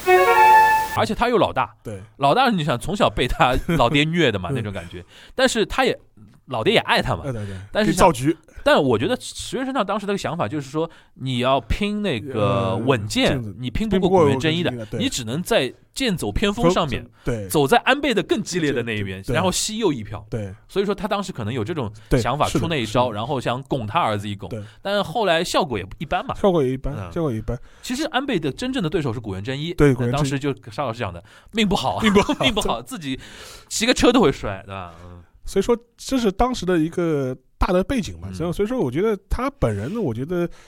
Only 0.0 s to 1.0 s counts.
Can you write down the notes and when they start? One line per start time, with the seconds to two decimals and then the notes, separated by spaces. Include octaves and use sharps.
0.06 F#4
0.16 C#5
0.26 A#4
0.35 A5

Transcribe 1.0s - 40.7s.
而且他又老大，对。老大你想从小被他老爹虐的嘛 嗯那种感觉，但是他也老爹也爱他嘛对，对对，但是造局，但我觉得石原生上当时那个想法就是说，你要拼那个呃稳健你拼不过古元真一的你只能在剑走偏锋上面，对走在安倍的更激烈的那一边，然后吸右一票。对所以说他当时可能有这种，想法出那一招，然后想拱他儿子一拱对，但是后来效果也一般嘛。效果也一般嗯，效果一般，其实安倍的真正的对手是古元真一，对当时就沙老师讲的，命不好啊，并不好 命不好，自己骑个车都会摔，对吧？嗯所以说这是当时的一个大的背景嘛。嗯所以所以说，我觉得他本人呢，我觉得